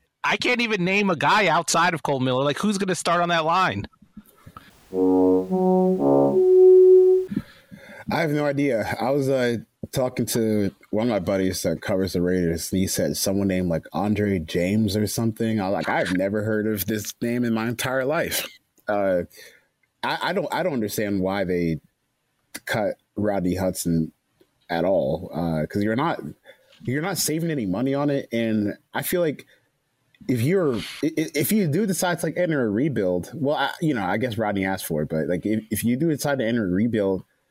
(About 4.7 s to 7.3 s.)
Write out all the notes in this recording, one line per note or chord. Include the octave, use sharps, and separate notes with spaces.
F#2
F#3
C#2
F#4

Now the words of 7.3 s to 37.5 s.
I have no idea. I was uh, talking to one of my buddies that covers the Raiders. He said someone named like Andre James or something. I was like, I've never heard of this name in my entire life. Uh, I, I don't. I don't understand why they cut Rodney Hudson at all. Because you're not you're not saving any money on it, and I feel like if you're if you do decide to like enter a rebuild, well, I, you know, I guess Rodney asked for it, but like if, if you do decide to enter a rebuild